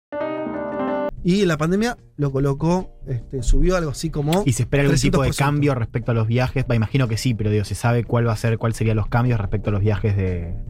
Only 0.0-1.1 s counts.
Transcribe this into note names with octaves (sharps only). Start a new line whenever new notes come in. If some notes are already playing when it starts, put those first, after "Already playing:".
D4
C3 D#4
D#4
D2
D4
G3 D4
C4
D4